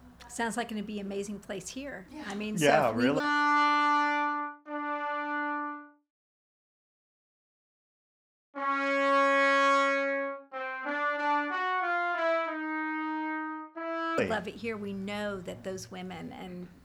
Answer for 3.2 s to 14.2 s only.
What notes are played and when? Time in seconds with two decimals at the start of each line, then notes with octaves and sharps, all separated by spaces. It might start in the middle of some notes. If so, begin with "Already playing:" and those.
Already playing: D4
4.67 D4
8.56 C#4
10.52 C4
10.84 D4
11.17 D4
11.49 F#4
11.82 F4
12.14 E4
12.47 D#4
13.77 E4